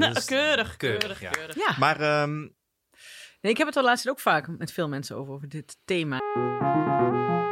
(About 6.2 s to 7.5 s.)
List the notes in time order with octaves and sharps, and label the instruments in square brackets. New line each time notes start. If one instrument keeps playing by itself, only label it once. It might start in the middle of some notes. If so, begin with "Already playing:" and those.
Already playing: [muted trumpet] G#4
[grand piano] B2
[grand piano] C#3 [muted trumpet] F4
[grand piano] D#3
C#3
B2
[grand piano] B2 [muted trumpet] G#4
[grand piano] F3